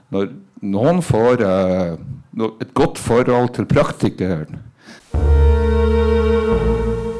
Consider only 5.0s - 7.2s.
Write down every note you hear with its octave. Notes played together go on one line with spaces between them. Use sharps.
D2 A3 A#4
A#1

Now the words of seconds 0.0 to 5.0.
når noen får et godt forhold til praktikeren